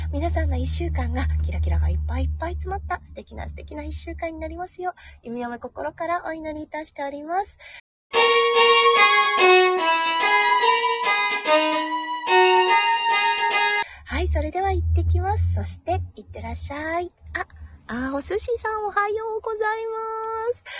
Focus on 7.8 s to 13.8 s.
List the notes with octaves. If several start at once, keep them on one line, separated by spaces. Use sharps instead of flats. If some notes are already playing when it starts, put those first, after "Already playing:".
A#4 C#6
A#4
G#4
F#4
E4 B5
G#4
A#4
G#4
D#4 B5
F#4 A#5
G#4
G#4
G#4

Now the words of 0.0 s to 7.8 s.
皆さんの一週間がキラキラがいっぱいいっぱい詰まった素敵な素敵な一週間になりますよう、弓嫁心からお祈りいたしております。